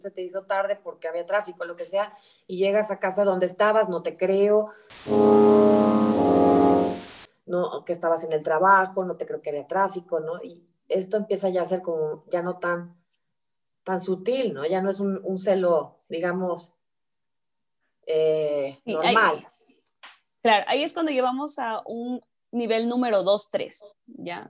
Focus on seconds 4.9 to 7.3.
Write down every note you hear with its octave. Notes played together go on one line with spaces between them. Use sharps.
G#2 C#3 G#3 A3
F2 G#2 F#3 G#3 A#3 C#4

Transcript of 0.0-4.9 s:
se te hizo tarde porque había tráfico, lo que sea, y llegas a casa donde estabas, no te creo,